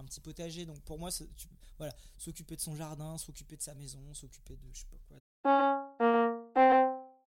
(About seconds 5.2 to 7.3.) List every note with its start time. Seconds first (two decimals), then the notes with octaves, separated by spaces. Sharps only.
5.46 C#4
6.00 A#3
6.57 C4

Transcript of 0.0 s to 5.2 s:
petit potager. Donc pour moi, voilà, s'occuper de son jardin, s'occuper de sa maison, s'occuper de je sais pas quoi,